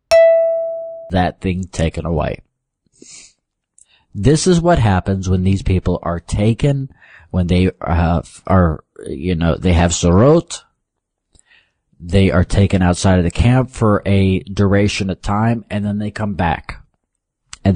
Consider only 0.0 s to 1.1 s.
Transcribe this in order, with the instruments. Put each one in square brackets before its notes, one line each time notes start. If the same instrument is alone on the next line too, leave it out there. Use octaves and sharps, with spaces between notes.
[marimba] E5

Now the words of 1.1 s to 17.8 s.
that thing taken away. This is what happens when these people are taken, when they have, are, you know, they have sorot, they are taken outside of the camp for a duration of time, and then they come back. And